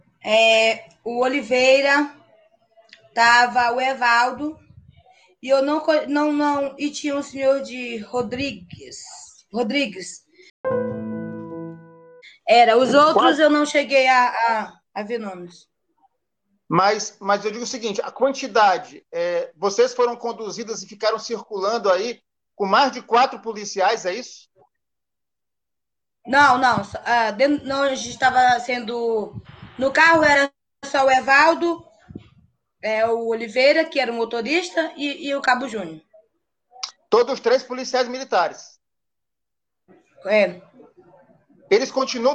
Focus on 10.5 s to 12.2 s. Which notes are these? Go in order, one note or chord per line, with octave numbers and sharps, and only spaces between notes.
C5
A2 B4
A2
E3
E3
E3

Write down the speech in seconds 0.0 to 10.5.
é, o Oliveira, tava o Evaldo, e eu não, não, não, e tinha um senhor de Rodrigues, Rodrigues,